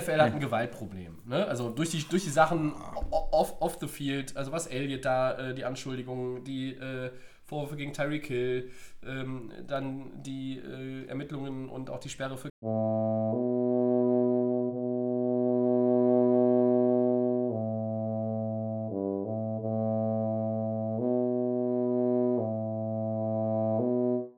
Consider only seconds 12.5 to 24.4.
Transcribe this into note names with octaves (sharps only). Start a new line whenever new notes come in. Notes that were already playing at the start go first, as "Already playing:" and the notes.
A2
B2
B2
A2
G2
A2
A2
B2
A2
B2